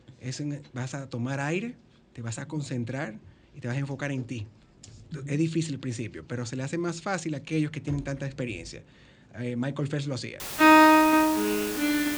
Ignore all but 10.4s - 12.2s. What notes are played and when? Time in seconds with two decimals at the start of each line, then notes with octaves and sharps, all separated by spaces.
10.59 D#4
11.33 G#3
11.77 D4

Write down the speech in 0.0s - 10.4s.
Es en- vas a tomar aire, te vas a concentrar y te vas a enfocar en ti. Es difícil al principio, pero se le hace más fácil a aquellos que tienen tanta experiencia. Eh, Michael Phelps lo hacía.